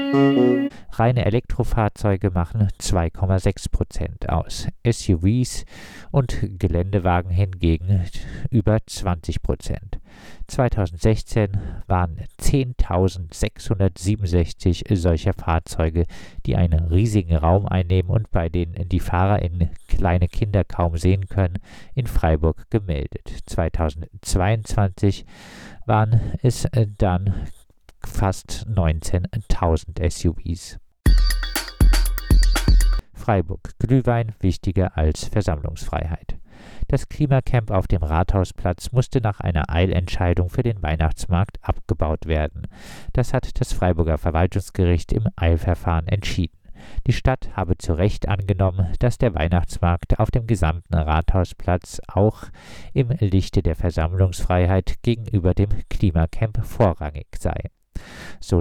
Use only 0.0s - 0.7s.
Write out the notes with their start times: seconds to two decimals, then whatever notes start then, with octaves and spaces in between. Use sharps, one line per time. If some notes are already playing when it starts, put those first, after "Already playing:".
Already playing: C#4
0.13 C#3
0.36 B2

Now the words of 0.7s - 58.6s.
Reine Elektrofahrzeuge machen 2,6 Prozent aus, SUVs und Geländewagen hingegen über 20 Prozent. 2016 waren 10.667 solcher Fahrzeuge, die einen riesigen Raum einnehmen und bei denen die FahrerInnen kleine Kinder kaum sehen können, in Freiburg gemeldet. 2022 waren es dann fast 19.000 SUVs. Freiburg. Glühwein wichtiger als Versammlungsfreiheit. Das Klimacamp auf dem Rathausplatz musste nach einer Eilentscheidung für den Weihnachtsmarkt abgebaut werden. Das hat das Freiburger Verwaltungsgericht im Eilverfahren entschieden. Die Stadt habe zu Recht angenommen, dass der Weihnachtsmarkt auf dem gesamten Rathausplatz auch im Lichte der Versammlungsfreiheit gegenüber dem Klimacamp vorrangig sei. So